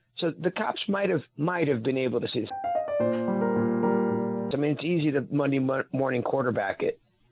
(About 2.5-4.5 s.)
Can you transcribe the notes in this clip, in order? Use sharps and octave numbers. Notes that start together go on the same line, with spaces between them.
G5
F5
D#5
D5
A#2 C5
G3
A#4
A#2
G3 A#4
A#2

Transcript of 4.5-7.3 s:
I mean it's easy to monday mo- morning quarterback it